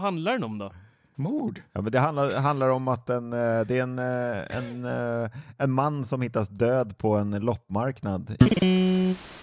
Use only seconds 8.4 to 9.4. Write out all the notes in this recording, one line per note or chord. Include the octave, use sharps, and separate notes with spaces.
B2
G#3
A3
F3
F#3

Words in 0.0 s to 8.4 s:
handlar den om då? Mord? Ja, men det handlar, handlar om att en, eh, det är en, eh, en, eh, en man som hittas död på en loppmarknad